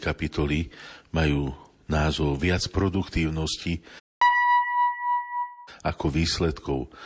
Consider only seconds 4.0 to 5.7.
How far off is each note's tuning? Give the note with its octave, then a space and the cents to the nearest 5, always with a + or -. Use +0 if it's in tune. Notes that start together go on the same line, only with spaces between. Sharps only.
B5 -25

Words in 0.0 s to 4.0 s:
kapitoly majú názov Viac produktívnosti